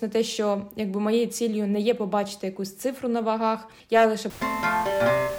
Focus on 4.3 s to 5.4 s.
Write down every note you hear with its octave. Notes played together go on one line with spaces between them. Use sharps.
A3 C4
F3 A3
G3
A#2
C3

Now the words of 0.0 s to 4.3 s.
на те, що якби моєю ціллю не є побачити якусь цифру на вагах, я лише